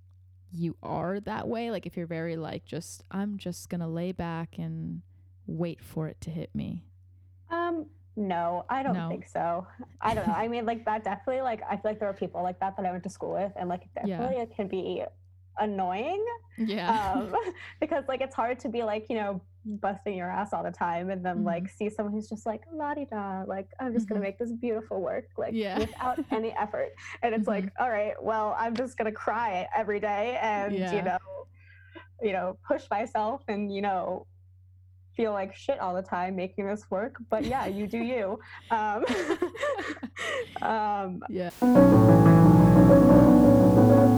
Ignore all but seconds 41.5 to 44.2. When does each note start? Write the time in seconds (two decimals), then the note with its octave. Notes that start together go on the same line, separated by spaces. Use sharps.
41.62 B3
41.75 B1 C#4
41.92 A2
42.09 E3
42.26 E3
42.43 B1
42.60 B1
42.76 B1 C#4
42.89 B1 C#4
43.01 B3
43.09 B1 D4
43.15 C#4
43.26 B1 B3
43.44 A2 C#4
43.60 B1 B3
43.77 A2 B3
43.90 C#4
43.97 B3
44.02 C#4